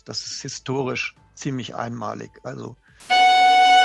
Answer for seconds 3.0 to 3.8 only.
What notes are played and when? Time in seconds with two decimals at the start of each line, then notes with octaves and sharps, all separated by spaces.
3.10 F#5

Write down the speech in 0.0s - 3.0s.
Das ist historisch ziemlich einmalig. Also